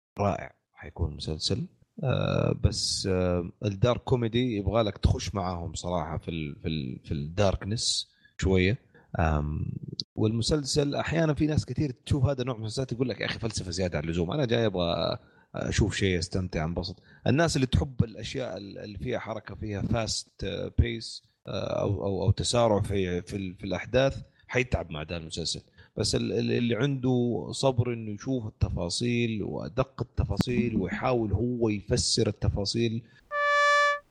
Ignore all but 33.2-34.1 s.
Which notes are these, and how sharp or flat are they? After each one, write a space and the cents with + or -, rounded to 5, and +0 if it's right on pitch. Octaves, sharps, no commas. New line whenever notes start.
D5 -20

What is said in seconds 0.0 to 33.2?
رائع حيكون مسلسل آه بس آه ال dark comedy يبغى لك تخش معاهم صراحة في ال في ال في ال darkness شوية. والمسلسل أحيانا في ناس كثير تشوف هذا نوع من المسلسلات يقول لك يا أخي فلسفة زيادة عن اللزوم أنا جاي أبغى أشوف شيء أستمتع أنبسط. الناس اللي تحب الأشياء اللي فيها حركة فيها fast pace أو أو أو تسارع في في, في الأحداث حيتعب مع ده المسلسل. بس ال- ال- اللي عنده صبر إنه يشوف التفاصيل وأدق التفاصيل ويحاول هو يفسر التفاصيل